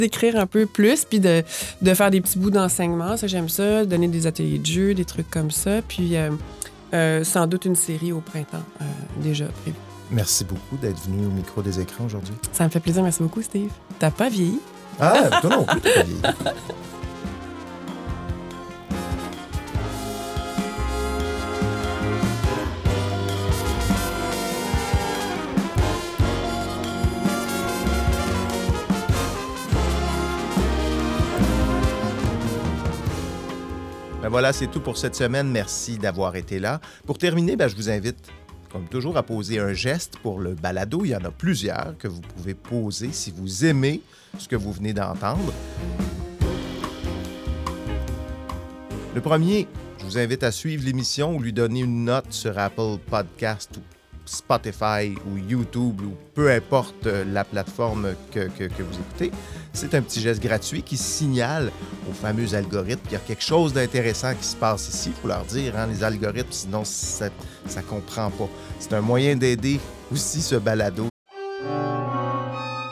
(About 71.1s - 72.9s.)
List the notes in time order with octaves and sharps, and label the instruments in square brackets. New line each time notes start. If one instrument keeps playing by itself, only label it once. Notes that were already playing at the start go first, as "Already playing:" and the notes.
[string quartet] G4 G5
[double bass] B2 C#4 [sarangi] D3
[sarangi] C4 [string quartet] D#4 F#4 B4
[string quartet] A5 [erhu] D#6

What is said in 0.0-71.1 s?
d'écrire un peu plus, puis de, de faire des petits bouts d'enseignement. Ça, j'aime ça. Donner des ateliers de jeu, des trucs comme ça. Puis, euh, euh, sans doute une série au printemps, euh, déjà prévue. Merci beaucoup d'être venu au micro des écrans aujourd'hui. Ça me fait plaisir. Merci beaucoup, Steve. T'as pas vieilli? Ah, toi non plus, t'as pas vieilli. Ben voilà, c'est tout pour cette semaine. Merci d'avoir été là. Pour terminer, ben, je vous invite, comme toujours, à poser un geste pour le balado. Il y en a plusieurs que vous pouvez poser si vous aimez ce que vous venez d'entendre. Le premier, je vous invite à suivre l'émission ou lui donner une note sur Apple Podcast ou Spotify ou YouTube ou peu importe euh, la plateforme que, vous écoutez. C'est un petit geste gratuit qui signale aux fameux algorithmes qu'il y a quelque chose d'intéressant qui se passe ici. Il faut leur dire, hein, les algorithmes, sinon ça ne comprend pas. C'est un moyen d'aider aussi ce balado,